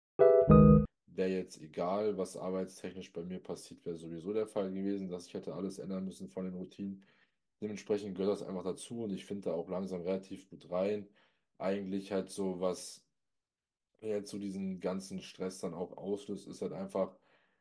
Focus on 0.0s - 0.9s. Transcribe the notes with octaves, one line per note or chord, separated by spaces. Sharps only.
G4 G#4 B4 E5
G1 C#2 D#3 G#3 B4 D#6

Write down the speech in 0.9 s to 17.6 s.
wäre jetzt egal, was arbeitstechnisch bei mir passiert, wäre sowieso der Fall gewesen, dass ich hätte alles ändern müssen von den Routinen. Dementsprechend gehört das einfach dazu und ich finde da auch langsam relativ gut rein. Eigentlich halt so, was jetzt so diesen ganzen Stress dann auch auslöst, ist halt einfach